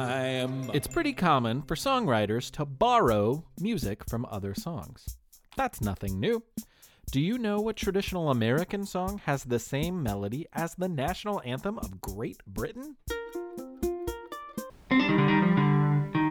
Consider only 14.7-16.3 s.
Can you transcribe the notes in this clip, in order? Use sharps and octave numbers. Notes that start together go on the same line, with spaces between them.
C4
G3 D4
D#3
D3
D#3
F3
D3
D#3